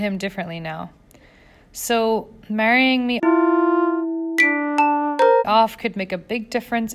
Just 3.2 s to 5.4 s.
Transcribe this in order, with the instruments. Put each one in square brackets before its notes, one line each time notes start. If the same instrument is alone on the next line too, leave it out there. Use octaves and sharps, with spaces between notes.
[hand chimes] E4 [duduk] F4
[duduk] D4 [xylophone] B6 D7
[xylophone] A5
[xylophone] A#4 C5 [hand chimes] A#5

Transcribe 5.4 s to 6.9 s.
off could make a big difference